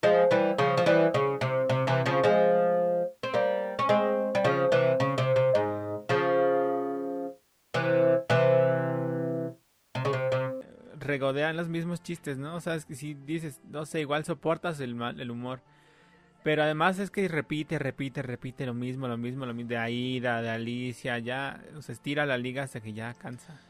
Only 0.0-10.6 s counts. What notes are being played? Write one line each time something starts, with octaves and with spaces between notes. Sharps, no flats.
F3 G#3
E3 G3
C#3 F3
F3
E3 G3
C#3
C3
C3
C3 E3
C#3 F3
F3 G#3
C4
G3 A#3
C#4
G#3 C4
G3
C#3 F3
C3 E3
C#3
C3
C3
G#2
C#3 F3
C3 E3
C3 E3
C3
C#3
C3
C3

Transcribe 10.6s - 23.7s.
regodean los mismos chistes, ¿no? O sea, es que si dices, no sé, igual soportas el, el humor. Pero además es que repite, repite, repite lo mismo, lo mismo, lo mismo de Aida, de Alicia, ya se estira la liga hasta que ya cansa.